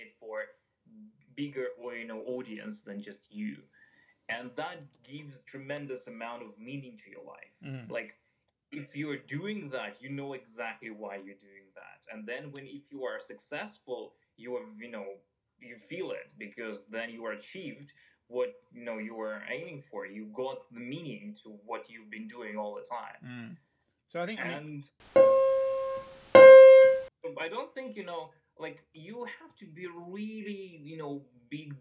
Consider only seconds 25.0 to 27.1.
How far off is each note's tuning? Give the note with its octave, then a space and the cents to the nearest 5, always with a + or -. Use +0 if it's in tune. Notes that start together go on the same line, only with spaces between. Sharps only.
C5 +35
C5 +15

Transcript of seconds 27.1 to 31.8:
and I don't think you know, like you have to be really, you know, big